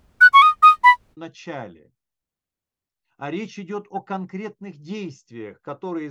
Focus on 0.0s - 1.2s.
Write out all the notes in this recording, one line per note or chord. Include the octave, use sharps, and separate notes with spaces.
F#6
C#6
D#6
D#6
B5